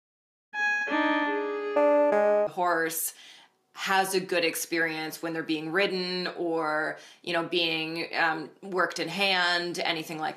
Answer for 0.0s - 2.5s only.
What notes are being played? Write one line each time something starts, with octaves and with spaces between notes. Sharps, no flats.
G#5
D4 D#4
G#4
D4
G#3